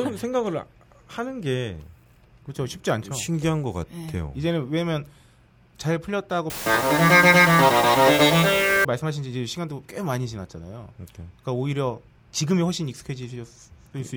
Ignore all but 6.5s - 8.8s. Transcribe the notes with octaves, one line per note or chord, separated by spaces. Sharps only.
A2
A#2
C3
D3
E3
F3
F3
F3
E3
C3
A#2
A#2
C3
D3
D3
E3
G3